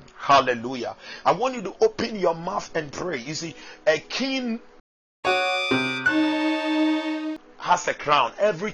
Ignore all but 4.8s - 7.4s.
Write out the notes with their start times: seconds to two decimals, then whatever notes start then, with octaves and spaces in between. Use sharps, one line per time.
5.25 F#4 C#5 D6 D#6
5.71 C3
6.06 D#4 C#5 A5 F#6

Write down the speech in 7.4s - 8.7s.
has a crown. Every